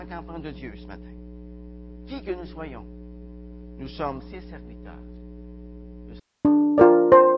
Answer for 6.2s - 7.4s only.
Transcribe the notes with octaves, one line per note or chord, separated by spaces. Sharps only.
D4
F4 A#4 D5
C5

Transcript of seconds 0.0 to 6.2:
qu'enfants de Dieu ce matin, qui que nous soyons, nous sommes ses serviteurs. Nous